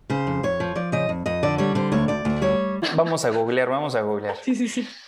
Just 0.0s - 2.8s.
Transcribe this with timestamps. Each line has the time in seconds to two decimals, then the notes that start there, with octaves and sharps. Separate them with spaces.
0.10 C#3 C5
0.27 F2
0.43 F2 C#5
0.60 F3
0.75 F3 D5
0.92 C#3 D#5
1.09 F2
1.26 F2 D#5
1.43 D3 D5
1.58 G3 C#5
1.75 D3 C5
1.92 D2 C#5
2.08 D2 D5
2.25 D2
2.42 G3 C#5